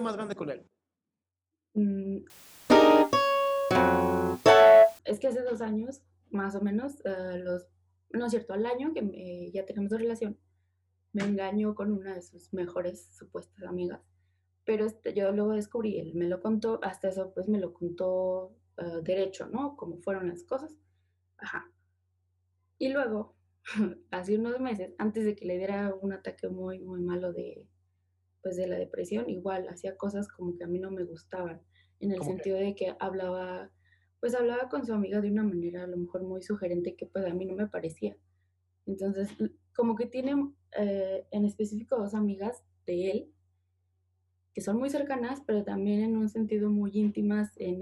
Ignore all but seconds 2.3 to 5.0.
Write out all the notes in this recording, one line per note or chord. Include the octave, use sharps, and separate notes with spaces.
D4 D#4 G4 G#4 A#4
C#5
F2 F#3
A4 C#5 E5 F#5 G5 A5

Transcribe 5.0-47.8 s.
es que hace dos años, más o menos, eh, los, no es cierto, al año que me- ya tenemos relación, me engañó con una de sus mejores supuestas amigas. Pero este, yo luego descubrí, él me lo contó, hasta eso pues me lo contó eh, derecho, ¿no? Cómo fueron las cosas. Ajá. Y luego, hace unos meses, antes de que le diera un ataque muy, muy malo de, pues de la depresión, igual hacía cosas como que a mí no me gustaban, en el sentido de que hablaba, pues hablaba con su amiga de una manera a lo mejor muy sugerente que pues a mí no me parecía. Entonces, como que tiene eh, en específico dos amigas de él, que son muy cercanas, pero también en un sentido muy íntimas, en